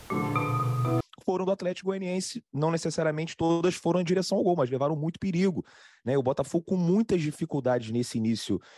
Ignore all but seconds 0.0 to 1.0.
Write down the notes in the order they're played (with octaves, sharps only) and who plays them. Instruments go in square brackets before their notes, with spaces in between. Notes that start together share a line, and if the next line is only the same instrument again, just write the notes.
[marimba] A#2 [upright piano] D3 F3 G#3
[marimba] B2
B2
[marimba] B2 [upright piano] B3 E4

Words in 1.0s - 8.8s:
foram do Atlético Goianiense. Não necessariamente todas foram em direção ao gol, mas levaram muito perigo. Né? O Botafogo com muitas dificuldades nesse início